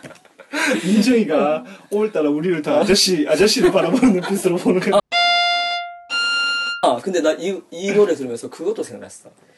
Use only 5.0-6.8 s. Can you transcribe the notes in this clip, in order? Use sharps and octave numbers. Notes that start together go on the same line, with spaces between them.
F5
F6